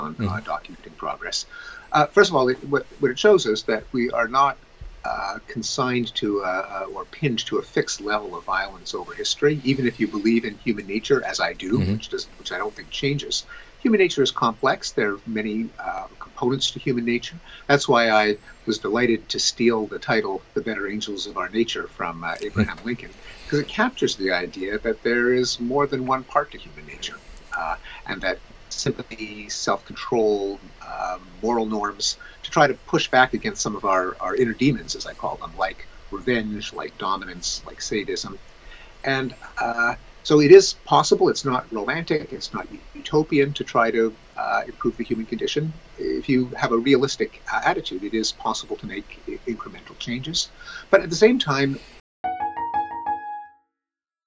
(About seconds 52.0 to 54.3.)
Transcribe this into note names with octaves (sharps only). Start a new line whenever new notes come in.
F#5
G#5
A#5
G#5
A#5
G#5